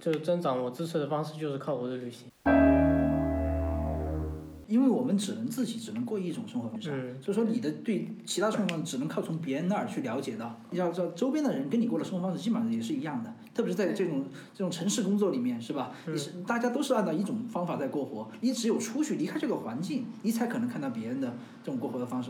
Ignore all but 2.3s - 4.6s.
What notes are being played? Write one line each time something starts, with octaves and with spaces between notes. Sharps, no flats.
D#2 C#4 D#5 E5 G#5 G6 D7